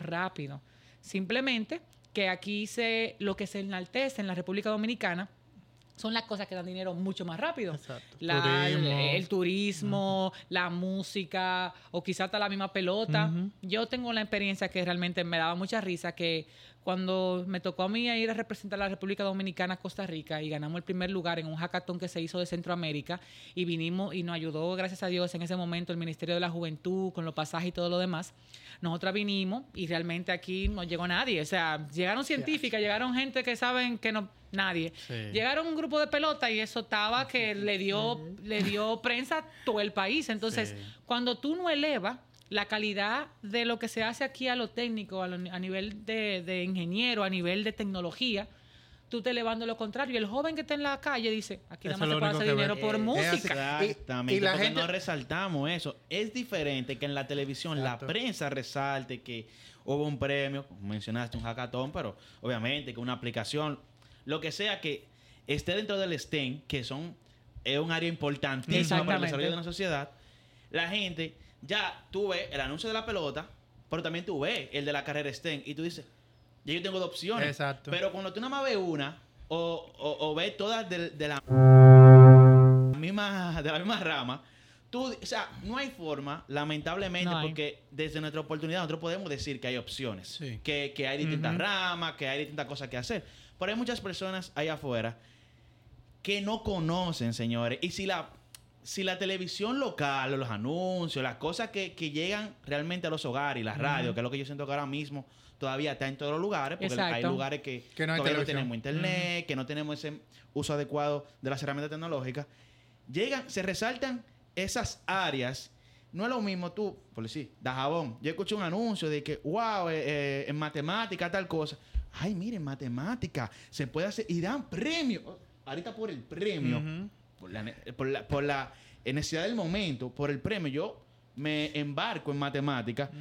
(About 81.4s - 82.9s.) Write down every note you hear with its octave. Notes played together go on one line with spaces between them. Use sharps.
C3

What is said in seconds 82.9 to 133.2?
misma de la misma rama, tú, o sea, no hay forma, lamentablemente, No hay. porque desde nuestra oportunidad nosotros podemos decir que hay opciones, Sí. que, que hay distintas ramas, que hay distintas cosas que hacer. Pero hay muchas personas ahí afuera que no conocen, señores. Y si la, si la televisión local, o los anuncios, las cosas que, que llegan realmente a los hogares y las radios, que es lo que yo siento que ahora mismo todavía está en todos los lugares, porque Exacto. hay lugares que, Que no hay todavía no tenemos internet, que no tenemos ese uso adecuado de las herramientas tecnológicas. Llegan, se resaltan esas áreas. No es lo mismo tú, por decir, da jabón. Yo escuché un anuncio de que, wow, eh, eh, en matemática tal cosa. Ay, miren, matemática, se puede hacer. Y dan premio. Ahorita por el premio, por, la, por, la, por la necesidad del momento, por el premio, yo me embarco en matemática.